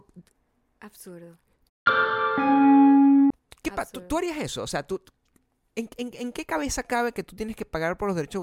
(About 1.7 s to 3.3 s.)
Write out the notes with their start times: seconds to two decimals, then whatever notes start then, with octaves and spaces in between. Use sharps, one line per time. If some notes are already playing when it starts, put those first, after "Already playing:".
1.87 A4 C5 D6 F6
2.38 C#4 G#5